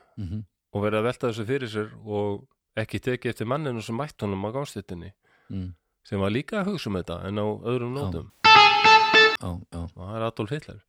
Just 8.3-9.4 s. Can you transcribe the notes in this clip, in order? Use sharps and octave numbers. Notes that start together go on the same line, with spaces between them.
A4
G#4
A4
A4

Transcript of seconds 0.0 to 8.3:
mm og verið að velta þessu fyrir sér og ekki tekið eftir manninu sem mætt honum á gánstittinni mm. sem var líka að hugsa um þetta en á öðrum nótum.